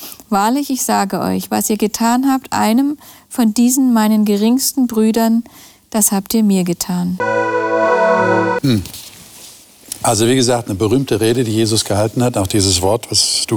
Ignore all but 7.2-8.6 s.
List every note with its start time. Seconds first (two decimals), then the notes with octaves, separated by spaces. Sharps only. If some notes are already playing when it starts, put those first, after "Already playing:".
Already playing: A2 B4
7.48 A3
7.82 F#3
8.17 A2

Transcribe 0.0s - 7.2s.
Wahrlich, ich sage euch, was ihr getan habt, einem von diesen meinen geringsten Brüdern, das habt ihr mir getan.